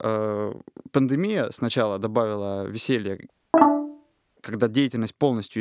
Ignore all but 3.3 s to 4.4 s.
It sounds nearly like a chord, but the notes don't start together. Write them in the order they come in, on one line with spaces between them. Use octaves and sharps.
E4 E5 D4